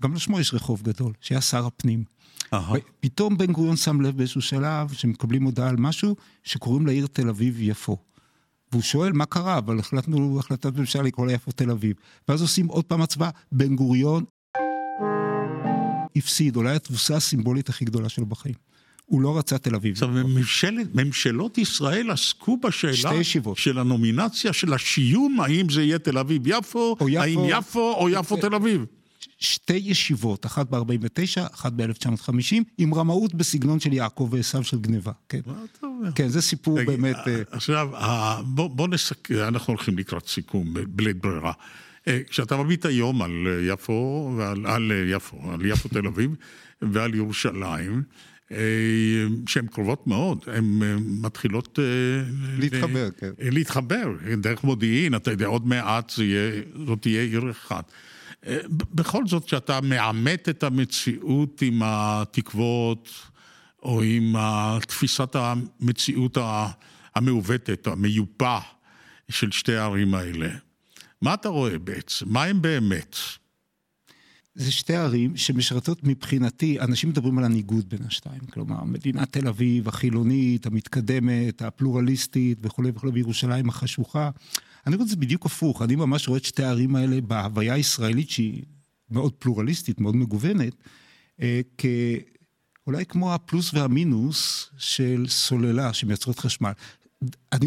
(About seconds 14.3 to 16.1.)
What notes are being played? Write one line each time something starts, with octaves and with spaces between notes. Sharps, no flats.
D#4 C5 G5
C3 D#3 G#3
F3 A3 C4 G5